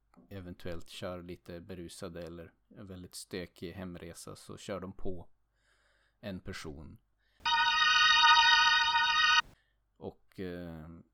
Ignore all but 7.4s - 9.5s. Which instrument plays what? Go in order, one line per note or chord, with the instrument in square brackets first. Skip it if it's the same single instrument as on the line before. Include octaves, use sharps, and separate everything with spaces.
[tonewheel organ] A#5 D#6 F#6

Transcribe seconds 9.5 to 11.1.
Och eh,